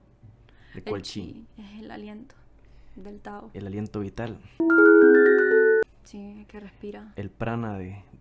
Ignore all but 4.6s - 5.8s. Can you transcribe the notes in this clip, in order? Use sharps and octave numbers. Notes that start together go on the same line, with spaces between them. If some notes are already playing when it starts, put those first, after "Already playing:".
Already playing: E4
F6
G#4
F#6
C4 G6
A6
F#4 A#6
F#6
A4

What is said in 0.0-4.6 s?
¿De cuál chi? Es el aliento del Tao. El aliento vital.